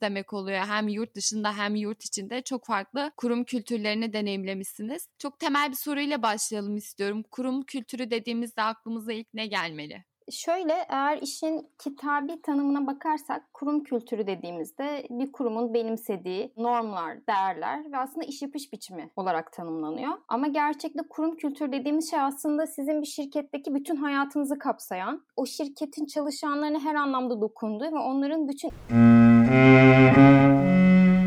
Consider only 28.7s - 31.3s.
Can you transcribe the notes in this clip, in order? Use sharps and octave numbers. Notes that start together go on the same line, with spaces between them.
A#2
C3
C#3
F#3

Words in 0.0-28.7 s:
demek oluyor. Hem yurt dışında hem yurt içinde çok farklı kurum kültürlerini deneyimlemişsiniz. Çok temel bir soruyla başlayalım istiyorum. Kurum kültürü dediğimizde aklımıza ilk ne gelmeli? Şöyle eğer işin kitabi tanımına bakarsak kurum kültürü dediğimizde bir kurumun benimsediği normlar, değerler ve aslında iş yapış biçimi olarak tanımlanıyor. Ama gerçekte kurum kültürü dediğimiz şey aslında sizin bir şirketteki bütün hayatınızı kapsayan, o şirketin çalışanlarına her anlamda dokunduğu ve onların bütün